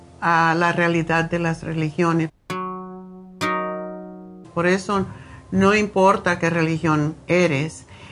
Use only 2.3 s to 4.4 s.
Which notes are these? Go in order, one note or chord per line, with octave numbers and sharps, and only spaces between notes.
F#3
F#3 D#4 A#4